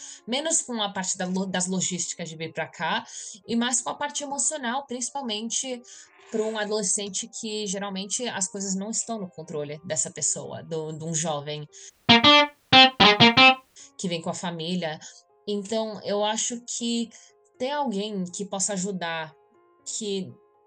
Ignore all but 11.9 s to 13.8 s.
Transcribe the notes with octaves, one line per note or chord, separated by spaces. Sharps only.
A#3
D4
C4
G3
G#3
A#3
C4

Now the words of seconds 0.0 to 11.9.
menos com a parte da, das logísticas de vir para cá e mais com a parte emocional, principalmente para um adolescente que geralmente as coisas não estão no controle dessa pessoa, do, de um jovem